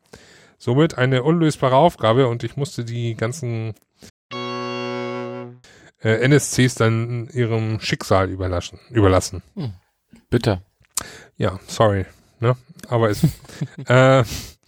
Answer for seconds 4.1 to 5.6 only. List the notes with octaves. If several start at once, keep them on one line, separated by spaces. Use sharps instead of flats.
B2 C#5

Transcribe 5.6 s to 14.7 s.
äh, NSCs dann ihrem Schicksal überlassen. überlassen. Bitter. Ja, sorry. Ne? Aber es, äh,